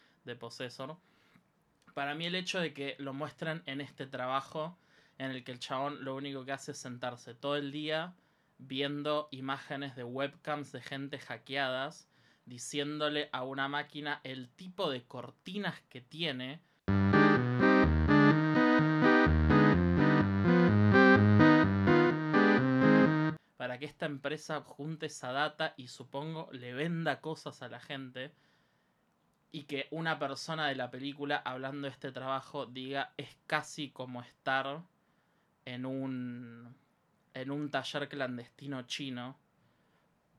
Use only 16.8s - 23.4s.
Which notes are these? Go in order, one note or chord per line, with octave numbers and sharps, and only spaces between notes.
G2
D#3 G#3 D4 G4
B2
G3 C4 D#4 G4
D#2
D3 G#3 D4
D#3
B3 D#4
D#3
B3 D#4 G4
D#2
D3 G#3 B3 D#4
F2
D3 G3 B3 D#4
G2
F3 B3
G#2
G3 C4 G4
G#2
D#3 B3 D#4
G2
D#3 B3 F4
D#3
G#3 B3 D4 G4
C3
D#3 G#3 C4
D#3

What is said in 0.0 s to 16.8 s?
de Possessor. Para mí el hecho de que lo muestran en este trabajo en el que el chabón lo único que hace es sentarse todo el día viendo imágenes de webcams de gente hackeadas, diciéndole a una máquina el tipo de cortinas que tiene